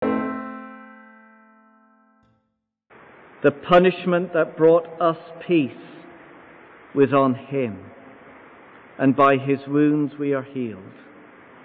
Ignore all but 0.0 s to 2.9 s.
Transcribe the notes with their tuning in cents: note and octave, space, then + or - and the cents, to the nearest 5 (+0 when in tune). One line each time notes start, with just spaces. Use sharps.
A3 +0 C4 +0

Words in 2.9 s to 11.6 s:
The punishment that brought us peace was on him, and by his wounds we are healed.